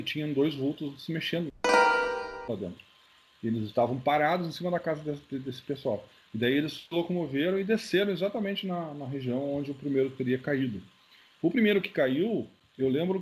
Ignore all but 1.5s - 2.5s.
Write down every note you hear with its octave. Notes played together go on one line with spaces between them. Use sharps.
G4 A#4 B4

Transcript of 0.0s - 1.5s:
e tinham dois vultos se mexendo